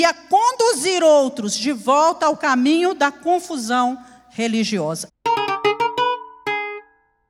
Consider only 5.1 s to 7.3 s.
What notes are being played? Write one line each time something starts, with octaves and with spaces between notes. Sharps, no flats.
A#4
G#4
G4
G#4
A#4
B4
G#4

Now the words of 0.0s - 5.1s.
a conduzir outros de volta ao caminho da confusão religiosa.